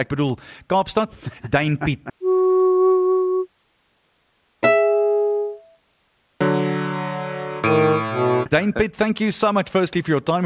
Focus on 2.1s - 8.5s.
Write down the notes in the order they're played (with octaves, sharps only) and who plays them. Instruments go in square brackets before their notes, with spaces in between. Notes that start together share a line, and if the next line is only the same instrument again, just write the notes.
[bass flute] F#4
[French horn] G#4 [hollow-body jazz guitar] E5
[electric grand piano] D3 F#3
[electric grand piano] A2 D7 D#7 [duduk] D#3
[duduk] B2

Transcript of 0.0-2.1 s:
ek bedoel Kaapstad. Dane Piet.